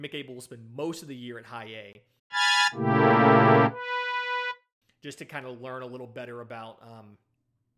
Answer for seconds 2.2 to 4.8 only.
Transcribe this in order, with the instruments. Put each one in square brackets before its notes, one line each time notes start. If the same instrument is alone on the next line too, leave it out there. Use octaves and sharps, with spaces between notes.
[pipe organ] G#5 B5 F6 G#6 A6
A#2 C#3 A3 A#3 E4 G4
B4